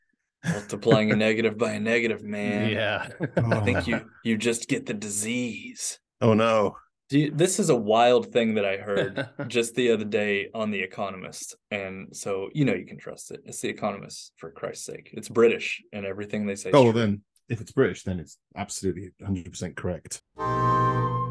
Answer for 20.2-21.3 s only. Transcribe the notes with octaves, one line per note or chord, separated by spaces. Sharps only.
A#1 B2 D#4 G4 A4 C6